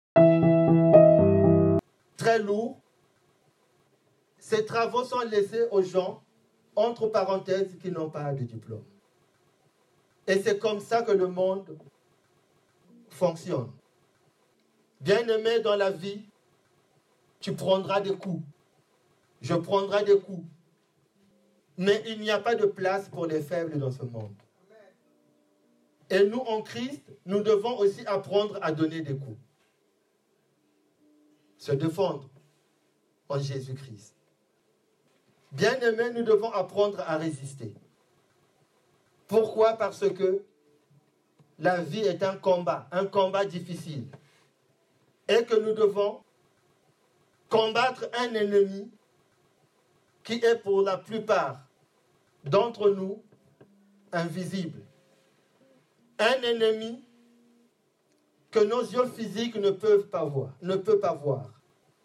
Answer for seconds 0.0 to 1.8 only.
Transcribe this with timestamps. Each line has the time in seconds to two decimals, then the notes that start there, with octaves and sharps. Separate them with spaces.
0.16 E3 E5
0.43 E3
0.68 E3
0.93 E3 D#5
1.19 G2
1.44 E3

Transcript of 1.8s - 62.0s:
très lourds, ces travaux sont laissés aux gens, entre parenthèses, qui n'ont pas de diplôme. Et c'est comme ça que le monde fonctionne. Bien-aimé dans la vie, tu prendras des coups. Je prendrai des coups. Mais il n'y a pas de place pour les faibles dans ce monde. Et nous, en Christ, nous devons aussi apprendre à donner des coups. Se défendre en Jésus-Christ. Bien-aimés, nous devons apprendre à résister. Pourquoi? Parce que la vie est un combat, un combat difficile. Et que nous devons combattre un ennemi qui est pour la plupart d'entre nous invisible. Un ennemi que nos yeux physiques ne peuvent pas voir, ne peut pas voir.